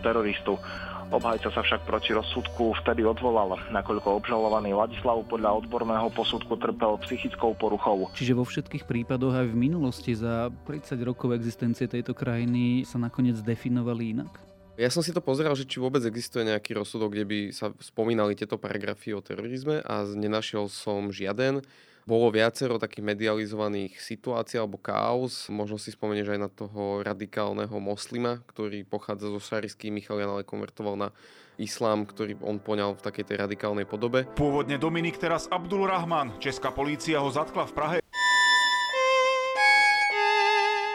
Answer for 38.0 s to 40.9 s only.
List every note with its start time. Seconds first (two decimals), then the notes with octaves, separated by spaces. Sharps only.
38.15 B5 A6
38.92 C5
39.56 G#5 C#7
40.12 G#4 A5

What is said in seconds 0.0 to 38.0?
teroristu. Obhajca sa však proti rozsudku vtedy odvolal, nakoľko obžalovaný Ladislav podľa odborného posudku trpel psychickou poruchou. Čiže vo všetkých prípadoch aj v minulosti za 30 rokov existencie tejto krajiny sa nakoniec definovali inak? Ja som si to pozeral, že či vôbec existuje nejaký rozsudok, kde by sa spomínali tieto paragrafy o terorizme a nenašiel som žiaden. Bolo viacero takých medializovaných situácií alebo káuz. Možno si spomenieš aj na toho radikálneho moslima, ktorý pochádza zo Šarisky. Michal Jan ale konvertoval na islám, ktorý on poňal v takej tej radikálnej podobe. Pôvodne Dominik, teraz Abdul Rahman. Česká polícia ho zatkla v Prahe